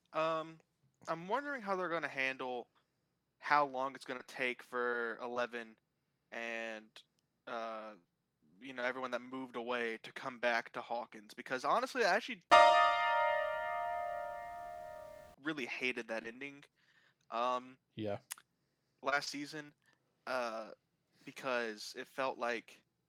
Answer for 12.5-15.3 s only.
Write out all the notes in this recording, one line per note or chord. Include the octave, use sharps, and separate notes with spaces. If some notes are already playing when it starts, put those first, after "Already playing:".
D5 D#5 F5 A#5 D6 D#6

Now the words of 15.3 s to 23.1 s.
really hated that ending. Um, Yeah. last season uh, because it felt like